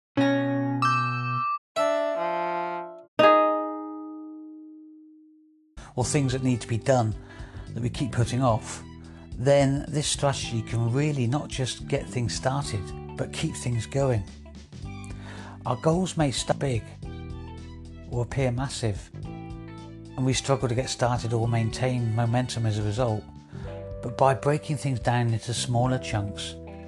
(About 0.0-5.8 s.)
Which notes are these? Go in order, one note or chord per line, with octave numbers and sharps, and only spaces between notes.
B2 C#4 G#5 A#6
D6 E6 G6
D4 E5
F3
D#4 G#4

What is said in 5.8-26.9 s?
or things that need to be done that we keep putting off, then this strategy can really not just get things started, but keep things going. Our goals may start big, or appear massive, and we struggle to get started or maintain momentum as a result. But by breaking things down into smaller chunks